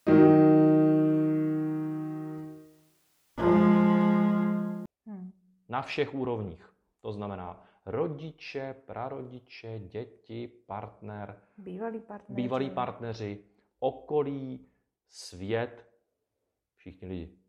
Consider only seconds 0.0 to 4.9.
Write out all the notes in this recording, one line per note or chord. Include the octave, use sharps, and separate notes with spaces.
D#3 F#3 D#4
F3 G#3